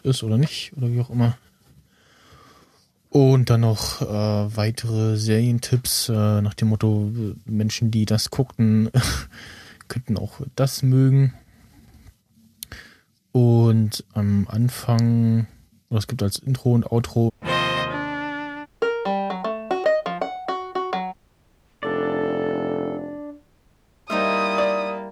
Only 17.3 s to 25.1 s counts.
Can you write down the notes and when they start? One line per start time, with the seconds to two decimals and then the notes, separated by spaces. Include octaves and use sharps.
17.43 D#2 C3 F3 C5 D#5
17.89 D4
18.82 A#4
19.05 G3
19.30 F#3
19.44 A3
19.71 F#4
19.86 D#5
20.06 F3
20.21 F#5
20.48 F#4
20.75 F#4
20.93 F#3
21.83 F1 D4 A4 D5
24.10 G3 A#3 D#4 E4 C5 E5 D#6
24.58 D5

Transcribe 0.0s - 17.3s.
ist oder nicht oder wie auch immer. Und dann noch äh, weitere Serientipps äh, nach dem Motto, Menschen, die das guckten, könnten auch das mögen. Und am Anfang, oder es gibt als Intro und Outro